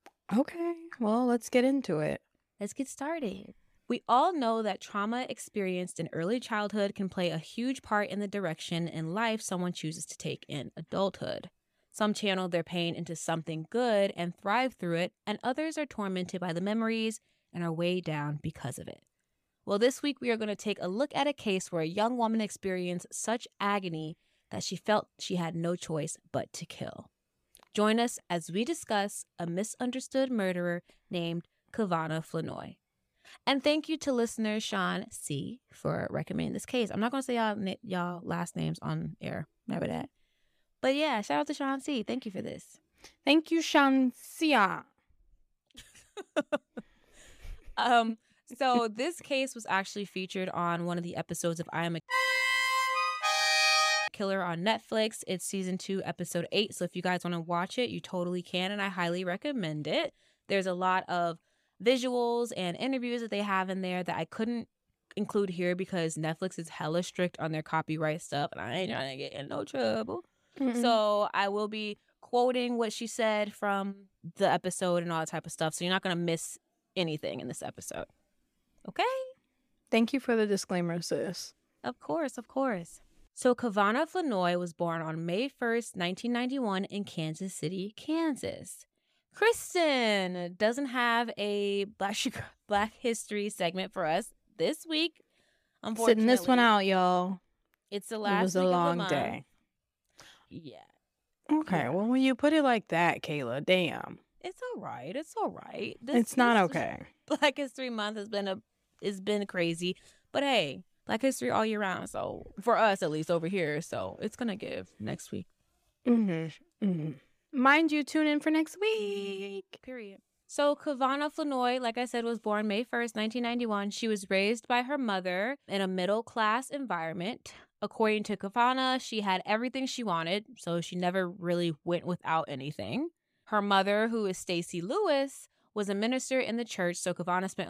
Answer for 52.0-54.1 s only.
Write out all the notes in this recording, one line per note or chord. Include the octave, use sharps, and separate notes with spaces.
C5 B5 C6
D#6
D#5 G5 G#5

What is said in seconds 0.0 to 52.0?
Okay. Well, let's get into it. Let's get started. We all know that trauma experienced in early childhood can play a huge part in the direction in life someone chooses to take in adulthood. Some channel their pain into something good and thrive through it, and others are tormented by the memories and are weighed down because of it. Well, this week we are going to take a look at a case where a young woman experienced such agony that she felt she had no choice but to kill. Join us as we discuss a misunderstood murderer named Cavona Flenoy. And thank you to listener Shawn C for recommending this case. I'm not going to say y'all, y'all last names on air. Remember that. But yeah, shout out to Shawn C. Thank you for this. Thank you, Shansia. Um, so this case was actually featured on one of the episodes of I Am a